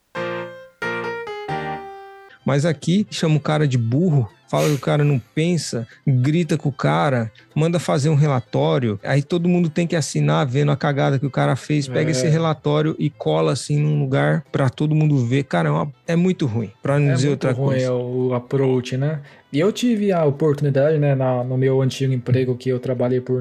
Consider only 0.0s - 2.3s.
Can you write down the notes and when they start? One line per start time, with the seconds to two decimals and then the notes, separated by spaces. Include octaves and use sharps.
0.15 A#2 F3 A#3 C5
0.82 A#2 F3 A#3 A#4
1.04 A#4
1.27 G#4
1.48 D#2 D#3 A#3 D4 G4